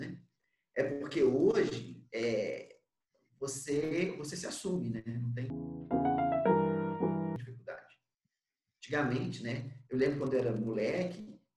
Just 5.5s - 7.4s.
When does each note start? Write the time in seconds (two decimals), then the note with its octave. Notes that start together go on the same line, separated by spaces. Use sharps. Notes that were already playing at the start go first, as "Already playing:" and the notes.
Already playing: E2 C#3 E3
5.91 E2 C#3 E3 F5
6.05 F#5
6.18 F5
6.32 E5
6.45 G2 E3 A#4
7.00 G2 E3